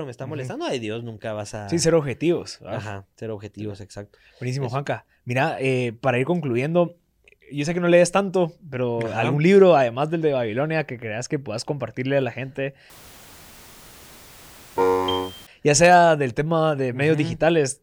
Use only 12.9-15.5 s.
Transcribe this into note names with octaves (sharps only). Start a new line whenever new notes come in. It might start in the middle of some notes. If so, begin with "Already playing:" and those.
F#2 A#4
G7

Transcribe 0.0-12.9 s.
o me está molestando, ay Dios, nunca vas a... Sí, ser objetivos. ¿verdad? Ajá, ser objetivos, exacto. Buenísimo, Eso. Juanca. Mira, eh, para ir concluyendo, yo sé que no lees tanto, pero Ajá. algún libro, además del de Babilonia, que creas que puedas compartirle a la gente,